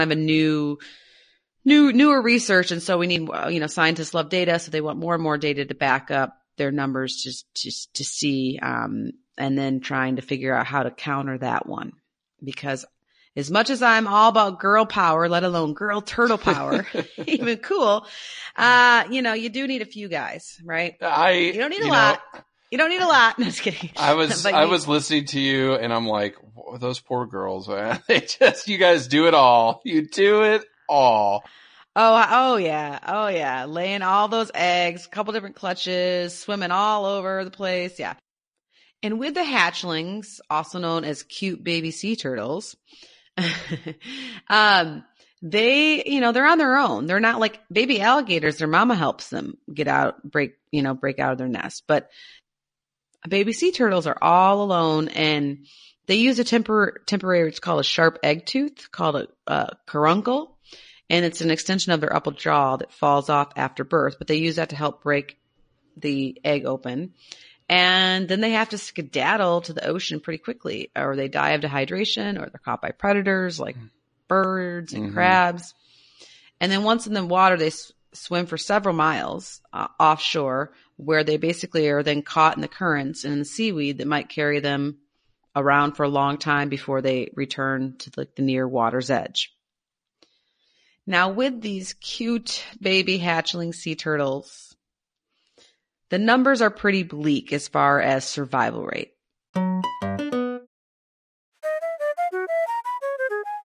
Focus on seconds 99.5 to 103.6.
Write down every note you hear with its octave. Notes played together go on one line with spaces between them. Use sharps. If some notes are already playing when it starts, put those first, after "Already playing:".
F#3
B5
G2
D4
B3
D#5
E5
D5
F5
F#4
E5
A#5
B5
C#5
C5
G#4
G#5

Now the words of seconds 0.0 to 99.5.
of a new, new, newer research. And so we need, you know, scientists love data. So they want more and more data to back up their numbers just, just to see, um, and then trying to figure out how to counter that one because as much as I'm all about girl power, let alone girl turtle power, even cool, uh, you know, you do need a few guys, right? I, you don't need a lot. Know, you don't need a lot. No, just kidding. I was I was listening to you and I'm like, those poor girls, man. They just you guys do it all. You do it all. Oh, oh yeah. Oh yeah. Laying all those eggs, a couple different clutches, swimming all over the place. Yeah. And with the hatchlings, also known as cute baby sea turtles, um, they, you know, they're on their own. They're not like baby alligators. Their mama helps them get out, break, you know, break out of their nest. But baby sea turtles are all alone and they use a tempor- temporary, it's called a sharp egg tooth called a, a caruncle. And it's an extension of their upper jaw that falls off after birth, but they use that to help break the egg open. And then they have to skedaddle to the ocean pretty quickly or they die of dehydration or they're caught by predators like birds and Mhm. crabs. And then once in the water, they s- swim for several miles uh, offshore where they basically are then caught in the currents and in the seaweed that might carry them around for a long time before they return to like the near water's edge. Now with these cute baby hatchling sea turtles, the numbers are pretty bleak as far as survival rate.